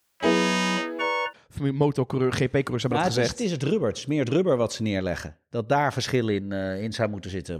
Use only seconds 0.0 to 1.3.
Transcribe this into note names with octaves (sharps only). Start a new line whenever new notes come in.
F#3 B3 D#4 E4 G#4 B5
B4 D5 A#5 C#6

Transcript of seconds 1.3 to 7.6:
Formule motorcoureurs, GP-coureurs hebben dat het, is, gezegd. het is het rubber. Het is meer het rubber wat ze neerleggen. Dat daar verschil in, eh, in zou moeten zitten.